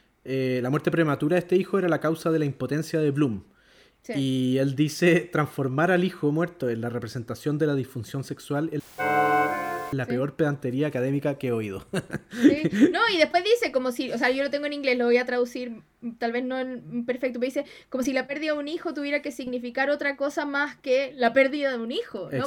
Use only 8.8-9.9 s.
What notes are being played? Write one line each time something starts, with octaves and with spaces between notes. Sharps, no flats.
G#2 D3 C5 F#5
F4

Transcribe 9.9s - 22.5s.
la peor pedantería académica que he oído. No, y después dice como si, o sea, yo lo tengo en inglés, lo voy a traducir tal vez no en perfecto, pero dice como si la pérdida de un hijo tuviera que significar otra cosa más que la pérdida de un hijo, ¿no?